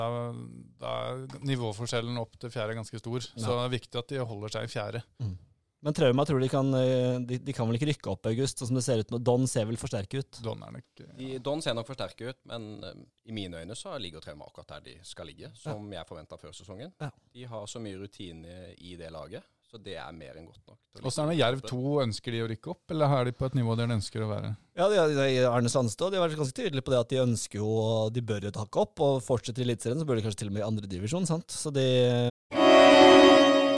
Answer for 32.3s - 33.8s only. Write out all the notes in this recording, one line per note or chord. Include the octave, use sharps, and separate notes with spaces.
C#4 D4 E4 F#4 D#5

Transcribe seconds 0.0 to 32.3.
Da, da er nivåforskjellen opp til fjerde ganske stor. Så det er viktig at de holder seg i fjerde. Men Trauma tror de kan eh, de, de kan vel ikke rykke opp, August, sånn som det ser ut nå. Don ser vel for sterk ut. Don er nok De, Don ser nok for sterk ut, men i mine øyne så ligger Trauma akkurat der de skal ligge, som jeg forventa før sesongen. Ja. De har så mye rutine i det laget, så det er mer enn godt nok. Åssen er det med Jerv 2? Ønsker de å rykke opp, eller er de på et nivå der de ønsker å være? Ja, de, de, Arne Sandstad de har vært ganske tydelige på det at de ønsker jo De bør jo takke opp, og fortsetter i Eliteserien, så bør de kanskje til og med i andredivisjon, sant. Så, de,